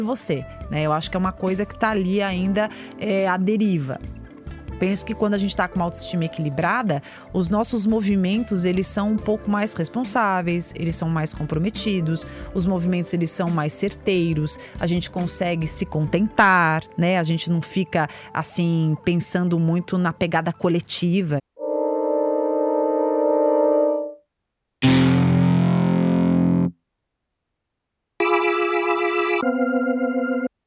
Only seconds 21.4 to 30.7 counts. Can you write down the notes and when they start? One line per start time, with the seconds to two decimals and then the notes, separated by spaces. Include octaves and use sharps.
21.60 D4 D#4 A4 A#4 C5 D5
24.83 F2 C3
28.20 F4 G#4 B5 D6 E6
29.42 B3 C4 F5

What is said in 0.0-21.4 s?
você. Né? Eu acho que é uma coisa que está ali ainda é, à deriva penso que quando a gente está com uma autoestima equilibrada, os nossos movimentos eles são um pouco mais responsáveis, eles são mais comprometidos, os movimentos eles são mais certeiros, a gente consegue se contentar, né? A gente não fica assim pensando muito na pegada coletiva.